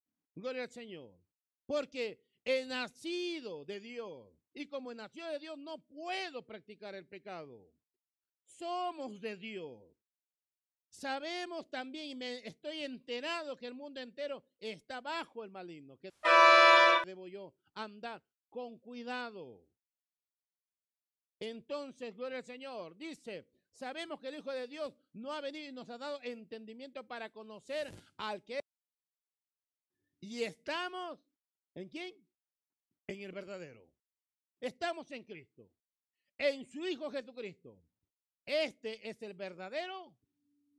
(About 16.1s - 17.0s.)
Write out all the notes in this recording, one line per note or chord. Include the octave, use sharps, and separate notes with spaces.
E4 F4 B4 C5 D5 E5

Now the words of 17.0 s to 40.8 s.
debo yo andar con cuidado. Entonces, gloria al Señor, dice, sabemos que el Hijo de Dios no ha venido y nos ha dado entendimiento para conocer al que y estamos, ¿en quién? En el verdadero. Estamos en Cristo, en su Hijo Jesucristo. Este es el verdadero.